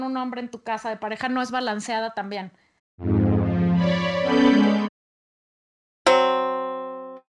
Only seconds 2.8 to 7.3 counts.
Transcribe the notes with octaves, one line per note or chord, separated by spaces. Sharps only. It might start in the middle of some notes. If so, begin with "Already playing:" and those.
F2 G#2
F3
C#5 D5 B5
B3 C#4 A4 D5 B5 G6
G#3
F#3 C4